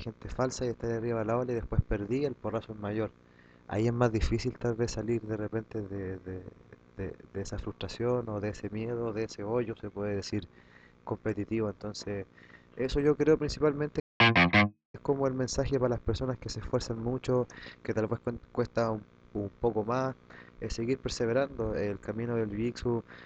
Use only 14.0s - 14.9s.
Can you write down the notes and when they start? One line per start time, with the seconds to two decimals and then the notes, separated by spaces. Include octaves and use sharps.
14.21 A#2
14.37 F2
14.54 G#2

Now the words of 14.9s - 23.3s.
es como el mensaje para las personas que se esfuerzan mucho, que tal vez cuesta un, un poco más, es seguir perseverando. El camino del Jiu-Jitsu